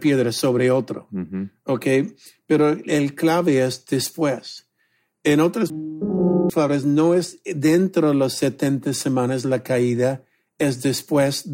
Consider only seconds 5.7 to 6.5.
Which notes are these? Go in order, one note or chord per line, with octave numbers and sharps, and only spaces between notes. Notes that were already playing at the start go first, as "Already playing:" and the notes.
Already playing: D#3
G#3
F#3
F3
D#3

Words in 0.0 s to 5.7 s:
piedra sobre otro. Ujú. ¿ok? Pero el clave es después. En otras